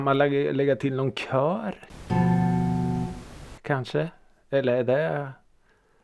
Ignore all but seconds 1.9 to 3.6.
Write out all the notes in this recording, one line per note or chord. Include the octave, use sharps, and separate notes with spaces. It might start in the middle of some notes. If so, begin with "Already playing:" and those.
D2 B2 F3 A4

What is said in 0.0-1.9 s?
man lägga, lägga till någon kör